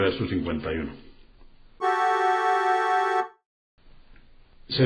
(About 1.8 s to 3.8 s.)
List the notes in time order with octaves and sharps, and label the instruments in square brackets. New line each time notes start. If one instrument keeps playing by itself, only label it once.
[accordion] F#4 G4 A4 C#6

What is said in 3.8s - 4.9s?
Se